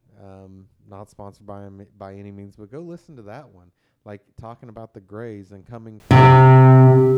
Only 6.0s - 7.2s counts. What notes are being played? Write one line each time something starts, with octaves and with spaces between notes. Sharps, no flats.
C3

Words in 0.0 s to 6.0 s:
Um, not sponsored by him by any means, but go listen to that one. Like talking about the Greys and coming